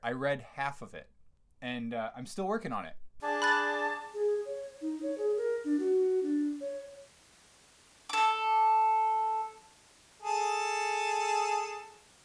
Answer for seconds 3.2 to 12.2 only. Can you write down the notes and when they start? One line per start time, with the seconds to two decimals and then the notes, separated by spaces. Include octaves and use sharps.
3.22 D4 G#4 D5 A5
3.42 B5 F#6 A6
4.14 G#4
4.46 C#5
4.82 D#4
5.02 C#5
5.18 G#4
5.37 A#4
5.64 D4
5.79 F#4
6.23 D4
6.61 C#5
8.09 A4 D6
10.22 G#4 A4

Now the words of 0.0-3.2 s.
I read half of it, and uh, I'm still working on it.